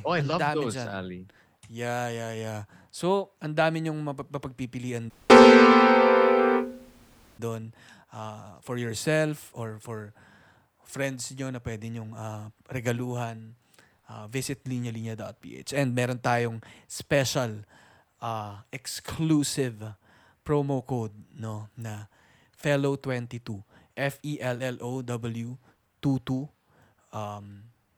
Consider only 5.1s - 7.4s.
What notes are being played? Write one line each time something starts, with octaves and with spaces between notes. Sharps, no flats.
A#3 B3 G4 A4 C5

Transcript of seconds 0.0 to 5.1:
Oh, I ang love dami those, dyan. Ali. Yeah, yeah, yeah. So, ang dami niyong map- mapagpipilian